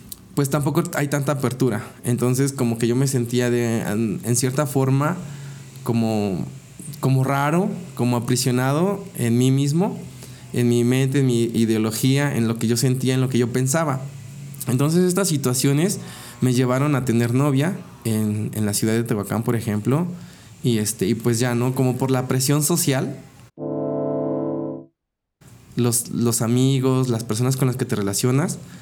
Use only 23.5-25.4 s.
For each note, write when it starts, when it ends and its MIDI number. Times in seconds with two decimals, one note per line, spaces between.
23.60 24.80 44
23.60 24.80 50
23.60 24.80 60
23.60 24.80 64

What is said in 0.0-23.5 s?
pues tampoco hay tanta apertura. Entonces, como que yo me sentía de, en, en cierta forma como, como raro, como aprisionado en mí mismo, en mi mente, en mi ideología, en lo que yo sentía, en lo que yo pensaba. Entonces, estas situaciones me llevaron a tener novia en, en la ciudad de Tehuacán, por ejemplo, y, este, y pues ya, ¿no? Como por la presión social,